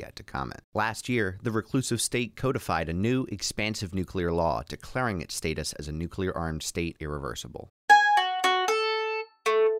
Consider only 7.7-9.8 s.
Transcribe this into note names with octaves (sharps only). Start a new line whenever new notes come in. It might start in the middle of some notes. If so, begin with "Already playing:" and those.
G#5
F#4
F#4
A4
A3